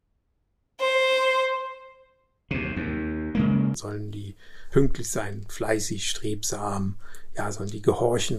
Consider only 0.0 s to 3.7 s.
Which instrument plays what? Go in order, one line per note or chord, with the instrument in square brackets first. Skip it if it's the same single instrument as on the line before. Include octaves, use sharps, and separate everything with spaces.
[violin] C5
[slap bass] D#2 C3
D#2
C#3 G#3 A#3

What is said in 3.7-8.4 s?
Sollen die pünktlich sein, fleißig, strebsam? Ja, sollen die gehorchen?